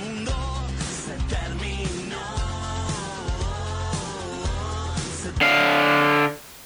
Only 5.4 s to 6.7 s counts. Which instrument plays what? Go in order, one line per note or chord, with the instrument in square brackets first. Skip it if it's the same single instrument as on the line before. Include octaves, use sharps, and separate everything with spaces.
[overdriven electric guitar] D3 F5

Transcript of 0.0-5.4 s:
mundo. Se terminó. Se